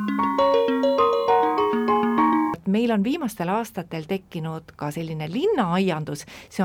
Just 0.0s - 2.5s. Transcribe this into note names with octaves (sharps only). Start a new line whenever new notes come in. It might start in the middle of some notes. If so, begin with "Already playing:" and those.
Already playing: G#3 C6
C#4
C#4 A#5 C#6
C#5 A#5 C#6
A#4
C4
C#5
A#4 C6 D#6
C#5
A#4 F#5 A#5
D#4
G#4 A#5 C#6
A#3
G#4 G#5 C6
A#3
D#4 A#5 C#6
D#4